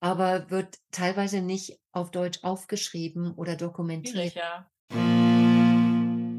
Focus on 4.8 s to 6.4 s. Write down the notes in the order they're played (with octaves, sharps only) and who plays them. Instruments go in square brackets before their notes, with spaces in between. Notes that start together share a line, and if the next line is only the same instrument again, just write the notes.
[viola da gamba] A#2 F3